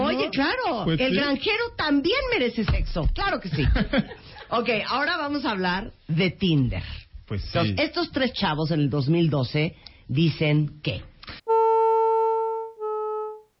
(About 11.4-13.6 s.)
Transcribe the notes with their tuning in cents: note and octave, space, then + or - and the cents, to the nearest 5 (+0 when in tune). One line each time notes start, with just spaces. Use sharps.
A4 +35
A4 -45